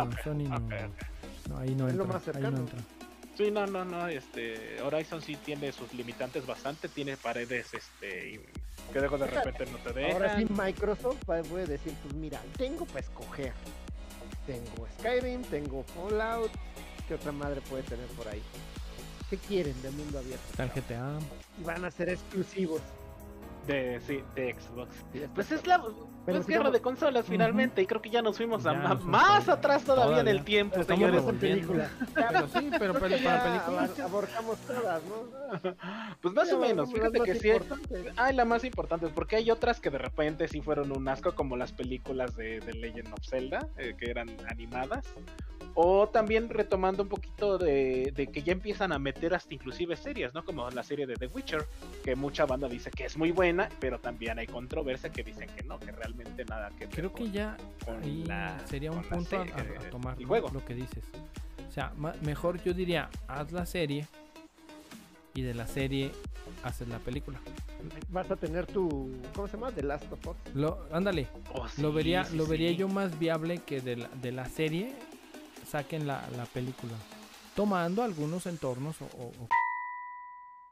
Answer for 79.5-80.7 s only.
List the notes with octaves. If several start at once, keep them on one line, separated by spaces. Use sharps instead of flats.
A#5 B5 A#6 B6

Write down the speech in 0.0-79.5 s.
no, ok, Sony no. No, ahí no Es lo entra. más ahí no cercano. entra. Sí, no, no, no, este, Horizon sí tiene sus limitantes bastante, tiene paredes, este, y que dejo de repente no te dejan. Ahora sí Microsoft puede decir, pues mira, tengo para escoger. Tengo Skyrim, tengo Fallout, ¿qué otra madre puede tener por ahí? ¿Qué quieren de mundo abierto? GTA. Y van a ser exclusivos. De, sí, de Xbox. Pues es la Pero es sigamos. guerra de consolas finalmente, y creo que ya nos fuimos a, Ya ma- nos más a- atrás todavía, en el tiempo, Pero señores. en película. Pero sí, pero para, películas. abarcamos todas, ¿no? Pues más o Ya, menos, las fíjate que sí. Hay la más importante, porque hay otras que de repente sí fueron un asco, como las películas de, de Legend of Zelda, eh, que eran animadas. O también retomando un poquito de, de que ya empiezan a meter hasta inclusive series, ¿no? Como la serie de The Witcher, que mucha banda dice que es muy buena, pero también hay controversia que dicen que no, que realmente nada que ver Creo que ya con ahí la- sería un punto a, serie, a- a tomar el ¿no? juego. lo que dices. O sea, mejor yo diría, haz la serie y de la serie haces la película. Vas a tener tu. ¿Cómo se llama? The Last of Us. Lo, ándale, Oh, sí, lo vería, sí, lo vería sí. yo más viable que de la, de la serie saquen la, la película. Tomando algunos entornos o, o-